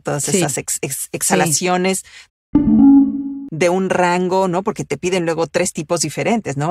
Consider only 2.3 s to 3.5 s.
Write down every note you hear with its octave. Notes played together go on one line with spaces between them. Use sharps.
D4
A3
C#4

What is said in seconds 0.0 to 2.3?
Todas sí. esas ex, ex, exhalaciones sí.